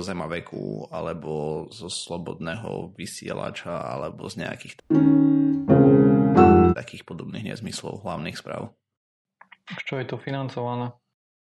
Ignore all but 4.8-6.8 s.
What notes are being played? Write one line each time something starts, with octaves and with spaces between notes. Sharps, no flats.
D#3 C#4
E1 C#2 C#3 C4
F2 G#2 G3 A4 F#5 E6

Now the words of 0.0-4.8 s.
Zema veku, alebo zo Slobodného vysielača, alebo z nejakých